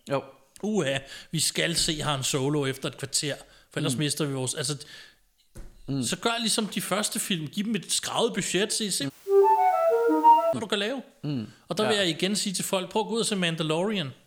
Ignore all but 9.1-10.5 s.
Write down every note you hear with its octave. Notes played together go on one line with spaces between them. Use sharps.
G4
A5
F#5
E5
A#4
D#4
A#5
E5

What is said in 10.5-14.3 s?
hvad du kan lave. Mm. Og der vil Ja. jeg igen sige til folk, prøv at gå ud og se Mandalorian.